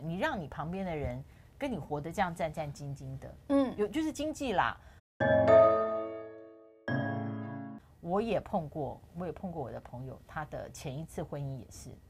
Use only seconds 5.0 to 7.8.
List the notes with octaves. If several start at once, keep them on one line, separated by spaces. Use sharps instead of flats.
F2 A2 C#5 D#5 G#5
E4 A4 C#5 E5 D#6
A2 C#3 D5